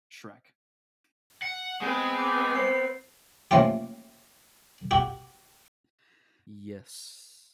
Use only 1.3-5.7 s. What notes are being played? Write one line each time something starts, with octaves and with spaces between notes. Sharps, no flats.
F#5
G#3 B3 C4
D6
C5 C7
F3 A3 A#3 C#4 F4 G4
F#4 G4